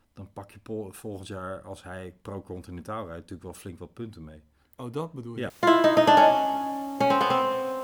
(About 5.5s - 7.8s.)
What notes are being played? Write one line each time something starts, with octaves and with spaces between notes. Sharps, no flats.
E4 F4
D#4
D#4
D4
C#4
C#4
C4
B3
C4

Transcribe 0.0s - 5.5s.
dan pak je volgend jaar, als hij pro-continentaal rijdt, natuurlijk wel flink wat punten mee. Oh, dat bedoel je? Ja,